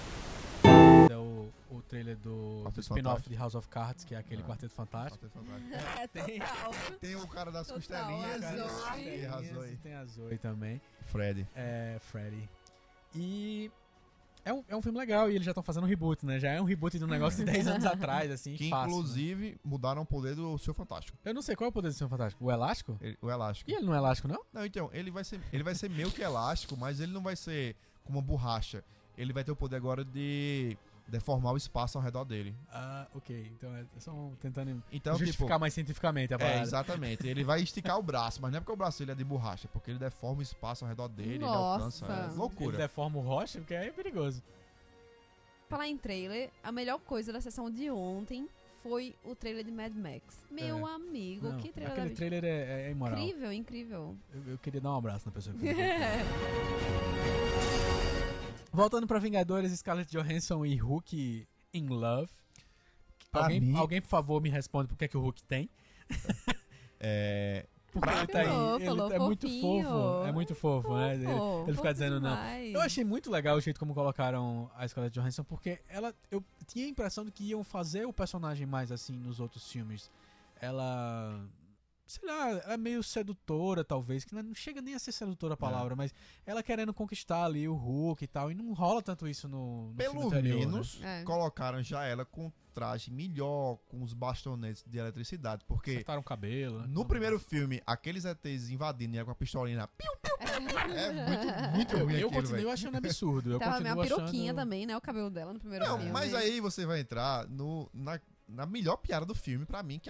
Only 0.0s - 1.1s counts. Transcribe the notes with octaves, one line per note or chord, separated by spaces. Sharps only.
E2 C3 E3 A4